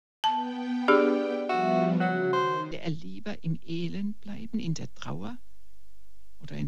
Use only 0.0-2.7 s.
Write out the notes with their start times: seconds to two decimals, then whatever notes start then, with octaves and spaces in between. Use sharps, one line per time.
0.24 B3 G5 A5
0.88 D4 G4 G#4 D5
1.49 F3 G3 B3 F#4 E5
2.00 C#3 F#3 F#4
2.33 D#3 C5